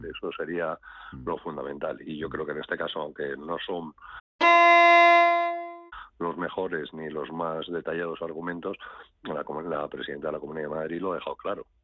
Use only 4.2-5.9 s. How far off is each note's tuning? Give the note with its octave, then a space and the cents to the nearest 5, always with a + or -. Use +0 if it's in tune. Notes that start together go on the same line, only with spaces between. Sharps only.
F4 -30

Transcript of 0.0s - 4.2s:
Eso sería mm. lo fundamental. Y yo creo que en este caso, aunque no son